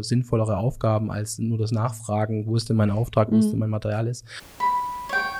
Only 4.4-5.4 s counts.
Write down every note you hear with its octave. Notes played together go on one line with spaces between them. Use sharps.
B5
C#5 G5